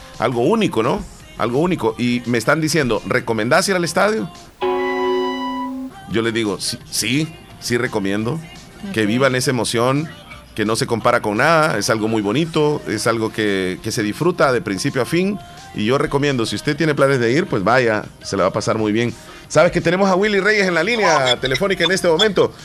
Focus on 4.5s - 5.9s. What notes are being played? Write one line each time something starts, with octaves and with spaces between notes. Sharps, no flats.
C4 F#4 C#5 G#5 B5